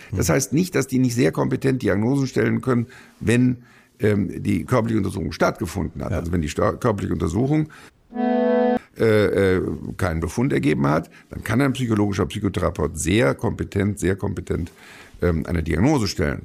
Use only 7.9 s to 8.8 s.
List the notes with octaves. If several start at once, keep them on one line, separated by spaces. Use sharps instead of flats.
A3 B3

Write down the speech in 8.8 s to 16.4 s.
äh, äh, keinen Befund ergeben hat, dann kann ein psychologischer Psychotherapeut sehr kompetent, sehr kompetent ähm, eine Diagnose stellen.